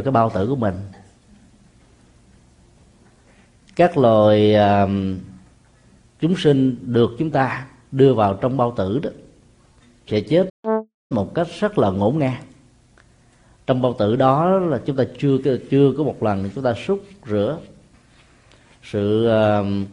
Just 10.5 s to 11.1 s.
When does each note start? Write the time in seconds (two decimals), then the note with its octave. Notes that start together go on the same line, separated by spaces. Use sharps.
10.66 A3